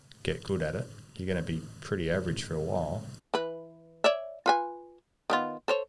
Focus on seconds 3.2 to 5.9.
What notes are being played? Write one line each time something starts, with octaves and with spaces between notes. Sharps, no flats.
E3 B4
C#5 D5 E5
F4 B4 G#5
D#3 B3 F4
A4 C5 C#5